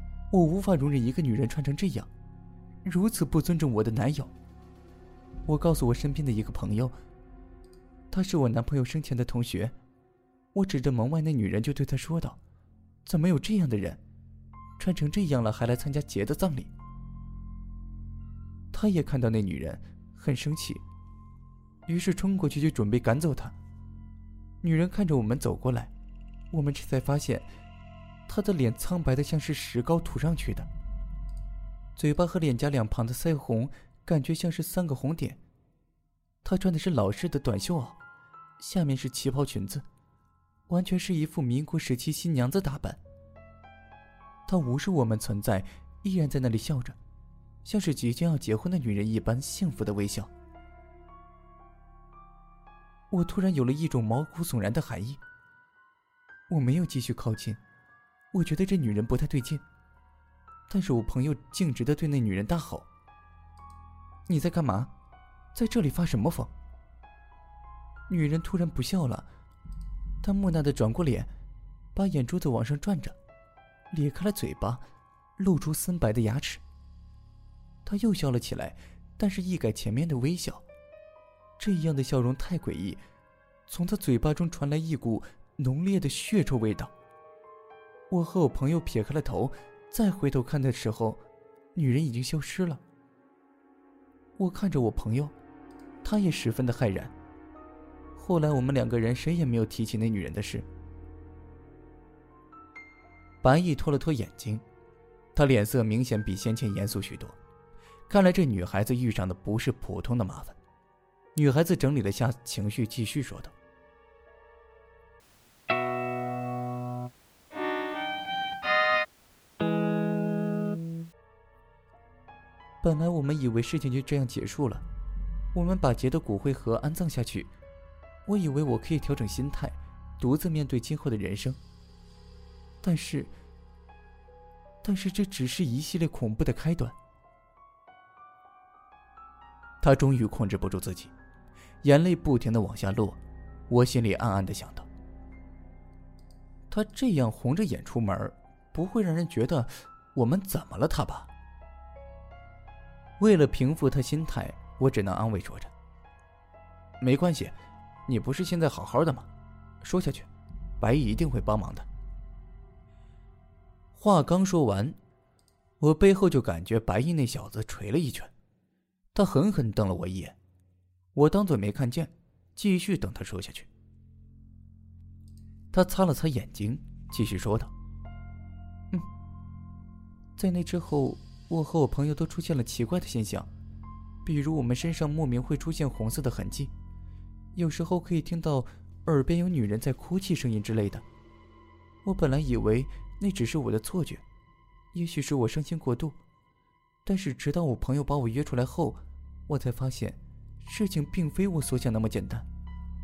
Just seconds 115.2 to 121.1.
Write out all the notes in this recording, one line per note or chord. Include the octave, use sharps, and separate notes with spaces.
B2 F#4 E5
D4 D#4 F#4
G5
G5
D#5 F#5 C6 D#6 F6 A6
E3 G#3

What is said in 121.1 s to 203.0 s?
：“本来我们以为事情就这样结束了，我们把杰的骨灰盒安葬下去，我以为我可以调整心态，独自面对今后的人生。但是，但是这只是一系列恐怖的开端。”他终于控制不住自己，眼泪不停的往下落，我心里暗暗的想到。他这样红着眼出门，不会让人觉得我们怎么了他吧？为了平复他心态，我只能安慰说着：“没关系，你不是现在好好的吗？说下去，白毅一定会帮忙的。”话刚说完，我背后就感觉白毅那小子捶了一拳，他狠狠瞪了我一眼，我当做没看见，继续等他说下去。他擦了擦眼睛，继续说道：“嗯，在那之后，我和我朋友都出现了奇怪的现象，比如我们身上莫名会出现红色的痕迹，有时候可以听到耳边有女人在哭泣声音之类的。我本来以为那只是我的错觉，也许是我伤心过度，但是直到我朋友把我约出来后，我才发现，事情并非我所想那么简单。”